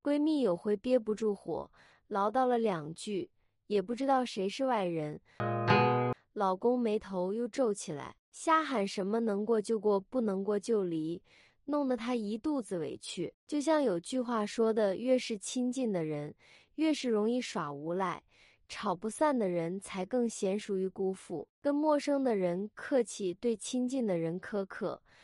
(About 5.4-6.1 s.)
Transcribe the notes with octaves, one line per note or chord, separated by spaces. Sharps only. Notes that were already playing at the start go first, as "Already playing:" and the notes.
Already playing: A#2 G#3 D#5
B2 G#3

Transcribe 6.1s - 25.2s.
老公眉头又皱起来，瞎喊什么能过就过，不能过就离，弄得他一肚子委屈。就像有句话说的，越是亲近的人，越是容易耍无赖。吵不散的人才更娴熟于辜负，跟陌生的人客气，对亲近的人苛刻。